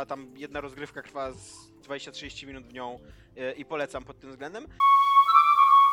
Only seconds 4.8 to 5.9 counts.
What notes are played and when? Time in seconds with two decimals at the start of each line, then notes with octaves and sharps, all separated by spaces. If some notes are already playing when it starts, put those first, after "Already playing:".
Already playing: C#6
5.27 E6
5.34 D6
5.45 D6
5.56 C#6
5.68 C#6